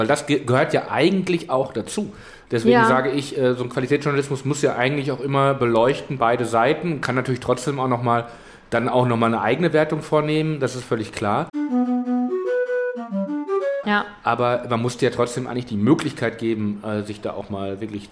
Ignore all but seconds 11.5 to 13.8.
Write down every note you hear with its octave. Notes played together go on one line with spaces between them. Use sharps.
D4
B3
B3
B3
F#4
B4
B4
A#3
G3
D4
G4
C#5